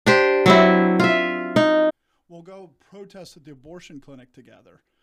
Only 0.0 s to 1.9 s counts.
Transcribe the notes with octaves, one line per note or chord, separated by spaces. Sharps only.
D4 G4 C5
F#3 C4 E4
F4 E5
D#4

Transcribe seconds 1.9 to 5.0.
We'll go protest at the abortion clinic together,